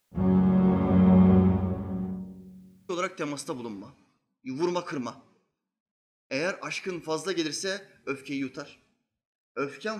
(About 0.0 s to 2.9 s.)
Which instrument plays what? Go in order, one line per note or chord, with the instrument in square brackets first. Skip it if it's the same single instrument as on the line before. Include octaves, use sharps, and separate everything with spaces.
[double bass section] C#2 F#2 A2 F#3 G3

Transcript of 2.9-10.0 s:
olarak temasta bulunma. Vurma kırma. Eğer aşkın fazla gelirse öfkeyi yutar. Öfken